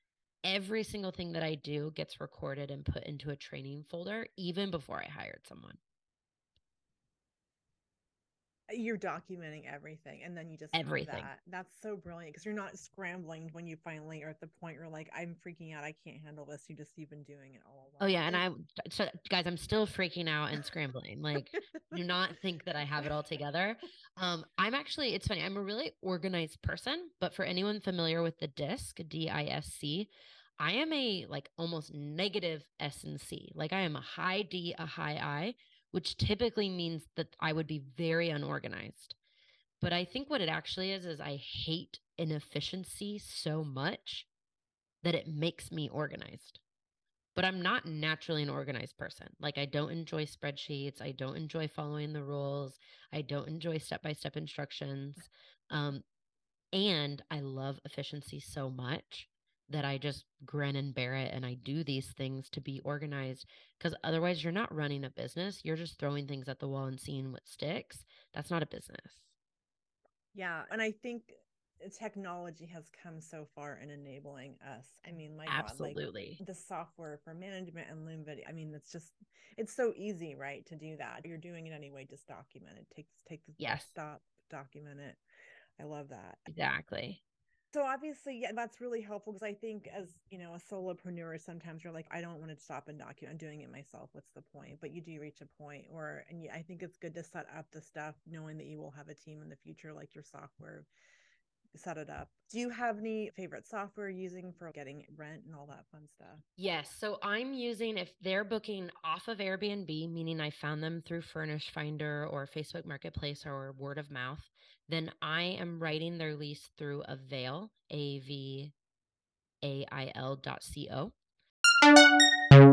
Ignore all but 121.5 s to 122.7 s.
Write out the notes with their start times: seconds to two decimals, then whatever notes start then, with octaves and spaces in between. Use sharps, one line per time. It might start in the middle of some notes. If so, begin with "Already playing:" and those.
121.64 F6
121.82 D4
121.96 F#5
122.20 A#6
122.51 C#3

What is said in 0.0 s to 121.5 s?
Every single thing that I do gets recorded and put into a training folder even before I hired someone. You're documenting everything and then you just Everything. that. That's so brilliant because you're not scrambling when you finally are at the point where like I'm freaking out, I can't handle this. You just you've been doing it all along. Oh yeah, and I so guys, I'm still freaking out and scrambling. Like do not think that I have it all together. Um, I'm actually, it's funny, I'm a really organized person, but for anyone familiar with the DISC, D I S C, I am a like almost negative S and C. Like I am a high D, a high I, which typically means that I would be very unorganized. But I think what it actually is is I hate inefficiency so much that it makes me organized but I'm not naturally an organized person. Like I don't enjoy spreadsheets. I don't enjoy following the rules. I don't enjoy step by step instructions. Um, and I love efficiency so much that I just grin and bear it. And I do these things to be organized because otherwise you're not running a business. You're just throwing things at the wall and seeing what sticks. That's not a business. Yeah, and I think technology has come so far in enabling us. I mean, my God, like Absolutely. the software for management and Loom video. I mean, it's just it's so easy, right, to do that. You're doing it anyway, just document it. Take take the Yes. stop, document it. I love that. Exactly. So obviously, yeah, that's really helpful because I think as you know, a solopreneur, sometimes you're like, I don't want to stop and document. I'm doing it myself. What's the point? But you do reach a point where, and I think it's good to set up the stuff, knowing that you will have a team in the future, like your software, set it up. Do you have any favorite software using for getting rent and all that fun stuff? Yes. So I'm using, if they're booking off of Airbnb, meaning I found them through Furnish Finder or Facebook Marketplace or word of mouth, then I am writing their lease through Avail, A V A I L dot C O.